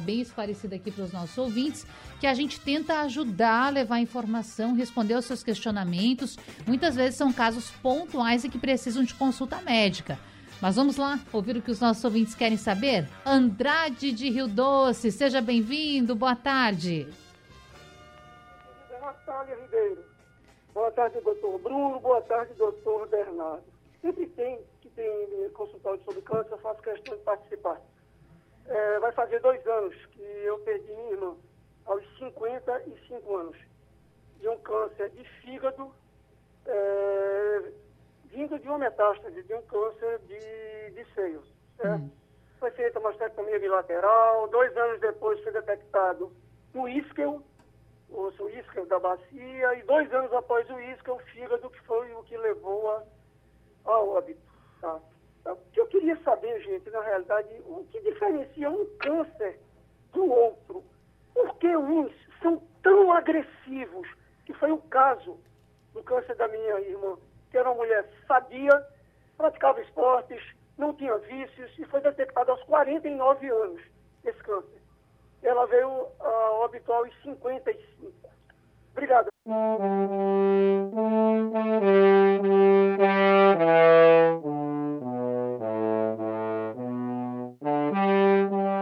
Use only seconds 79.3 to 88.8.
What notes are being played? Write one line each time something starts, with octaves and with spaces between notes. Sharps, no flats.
A3
G3
G3
A3
A3
G3
G3
G3
E3
D3
B2
A2
A2
B2
D3
G3
G3